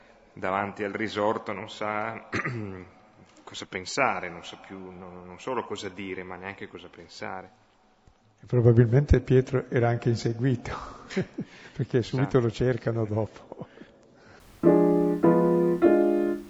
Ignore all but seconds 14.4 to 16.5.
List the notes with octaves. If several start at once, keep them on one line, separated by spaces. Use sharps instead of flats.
F3 G#3 D4 G#4
F3 G#3 B3 F4
G#3 D4 F4